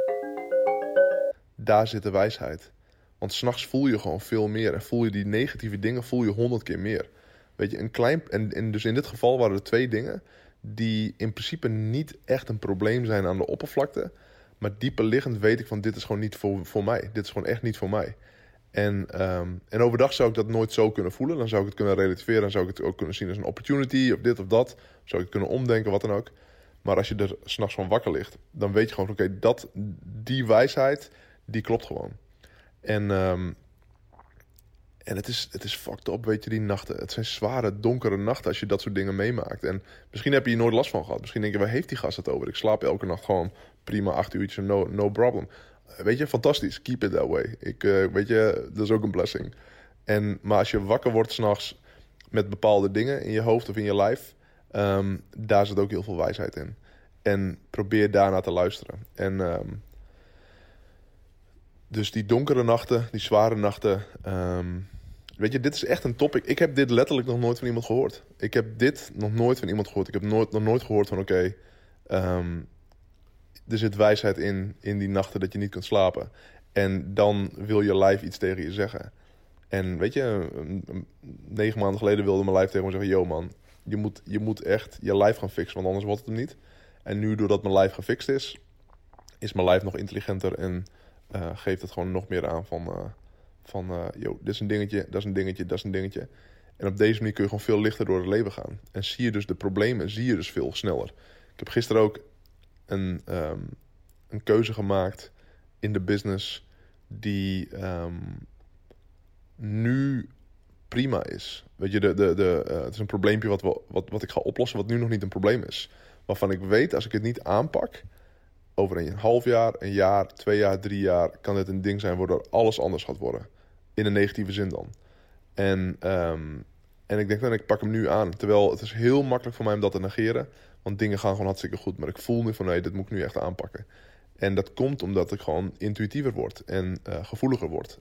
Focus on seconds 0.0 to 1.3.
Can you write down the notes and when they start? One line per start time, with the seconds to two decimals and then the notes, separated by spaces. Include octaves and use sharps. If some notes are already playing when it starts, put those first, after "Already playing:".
Already playing: C5
0.08 G#4 F5
0.23 D4
0.37 F4 F#5
0.51 C5
0.66 G#4 G5
0.82 D4 D5
0.96 F4 C#5
1.11 C5 D5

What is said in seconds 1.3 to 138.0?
Daar zit de wijsheid. Want s'nachts voel je gewoon veel meer. En voel je die negatieve dingen voel je honderd keer meer. Weet je, een klein. En, en dus in dit geval waren er twee dingen. die in principe niet echt een probleem zijn aan de oppervlakte. Maar dieper liggend weet ik van dit is gewoon niet voor, voor mij. Dit is gewoon echt niet voor mij. En, um, en overdag zou ik dat nooit zo kunnen voelen. Dan zou ik het kunnen relativeren. Dan zou ik het ook kunnen zien als een opportunity of dit of dat. Zou ik het kunnen omdenken, wat dan ook. Maar als je er s'nachts van wakker ligt, dan weet je gewoon: oké, dat die wijsheid, die klopt gewoon. En, um, en het, is, het is fucked up, weet je, die nachten. Het zijn zware, donkere nachten als je dat soort dingen meemaakt. En misschien heb je hier nooit last van gehad. Misschien denk je: waar heeft die gast het over? Ik slaap elke nacht gewoon prima acht uurtjes, no, no problem. Weet je, fantastisch. Keep it that way. Ik, uh, weet je, dat is ook een blessing. En, maar als je wakker wordt s'nachts met bepaalde dingen in je hoofd of in je lijf, um, daar zit ook heel veel wijsheid in. En probeer daarna te luisteren. En um, dus die donkere nachten, die zware nachten. Um, weet je, dit is echt een topic. Ik heb dit letterlijk nog nooit van iemand gehoord. Ik heb dit nog nooit van iemand gehoord. Ik heb nooit, nog nooit gehoord van oké. Um, er zit wijsheid in, in die nachten dat je niet kunt slapen. En dan wil je lijf iets tegen je zeggen. En weet je, negen maanden geleden wilde mijn lijf tegen me zeggen: Yo man, je moet, je moet echt je lijf gaan fixen, want anders wordt het hem niet. En nu, doordat mijn lijf gefixt is, is mijn lijf nog intelligenter en uh, geeft het gewoon nog meer aan van: uh, van uh, yo, dit is een dingetje, dat is een dingetje, dat is een dingetje. En op deze manier kun je gewoon veel lichter door het leven gaan. En zie je dus de problemen, zie je dus veel sneller. Ik heb gisteren ook een, um, een keuze gemaakt in de business die um, nu prima is. Weet je, de, de, de, het is een probleempje wat, we, wat, wat ik ga oplossen, wat nu nog niet een probleem is. Waarvan ik weet, als ik het niet aanpak, over een half jaar, een jaar, twee jaar, drie jaar, kan dit een ding zijn waardoor alles anders gaat worden. In een negatieve zin dan. En, um, en ik denk dan, ik pak hem nu aan. Terwijl het is heel makkelijk voor mij om dat te negeren. Want dingen gaan gewoon hartstikke goed. Maar ik voel nu van nee, dit moet ik nu echt aanpakken. En dat komt omdat ik gewoon intuïtiever word en uh, gevoeliger word.